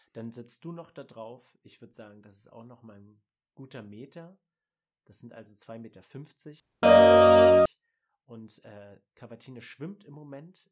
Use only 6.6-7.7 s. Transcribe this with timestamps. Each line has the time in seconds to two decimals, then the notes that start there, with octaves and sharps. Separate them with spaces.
6.83 F#2 A#3 B4 D5 D#5